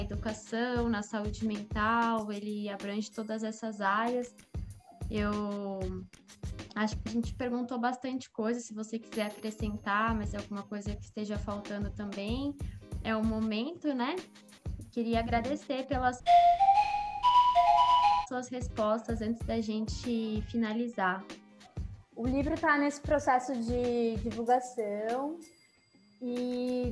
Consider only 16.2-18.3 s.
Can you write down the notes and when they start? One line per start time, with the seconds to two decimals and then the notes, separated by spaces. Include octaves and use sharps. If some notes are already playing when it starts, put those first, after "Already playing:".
16.27 F5
16.59 G5
16.75 G#5
17.23 B5
17.34 B5
17.55 F5
17.66 G#5
17.77 B5
17.88 B5
18.03 G#5